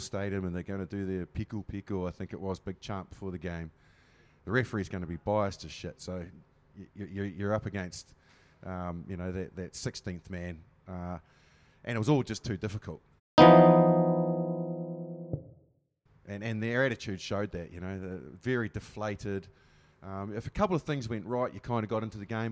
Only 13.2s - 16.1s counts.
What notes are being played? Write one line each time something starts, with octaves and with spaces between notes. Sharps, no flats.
E3 F3 B3 D#4